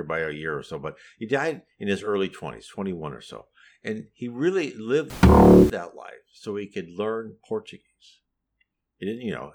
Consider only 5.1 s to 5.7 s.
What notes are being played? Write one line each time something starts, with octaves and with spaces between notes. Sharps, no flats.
D1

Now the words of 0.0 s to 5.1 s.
by a year or so, but he died in his early twenties, twenty-one or so, and he really lived